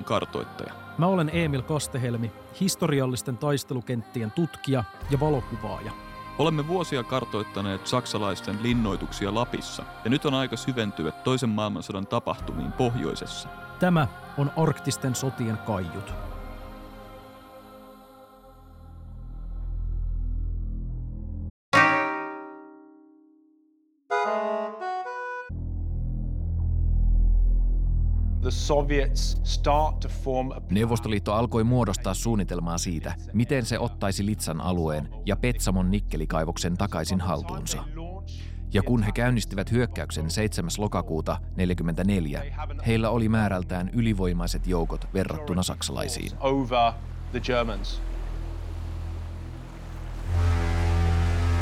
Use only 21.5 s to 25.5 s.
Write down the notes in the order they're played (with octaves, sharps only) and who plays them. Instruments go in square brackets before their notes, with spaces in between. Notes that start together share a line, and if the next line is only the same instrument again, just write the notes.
[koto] C#4 D#4 G4
[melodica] G#4 B4 F5
G#3 A3
F#4
B4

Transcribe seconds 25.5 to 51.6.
Neuvostoliitto alkoi muodostaa suunnitelmaa siitä, miten se ottaisi Litsan alueen ja Petsamon nikkelikaivoksen takaisin haltuunsa. Ja kun he käynnistivät hyökkäyksen 7. lokakuuta 1944, heillä oli määrältään ylivoimaiset joukot verrattuna saksalaisiin.